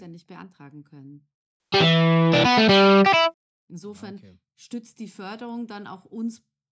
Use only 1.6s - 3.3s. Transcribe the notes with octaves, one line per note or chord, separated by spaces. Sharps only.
G3
E3
D4
B3
A3
G3
G4
E4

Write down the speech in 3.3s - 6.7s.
Insofern okay. stützt die Förderung dann auch uns